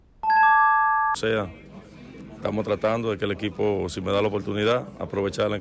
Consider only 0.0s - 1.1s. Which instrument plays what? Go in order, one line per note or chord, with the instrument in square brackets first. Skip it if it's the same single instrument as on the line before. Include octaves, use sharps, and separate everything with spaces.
[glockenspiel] A5
G#6
A5
D6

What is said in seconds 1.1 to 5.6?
sea, estamos tratando de que el equipo, si me da la oportunidad, aprovecharla en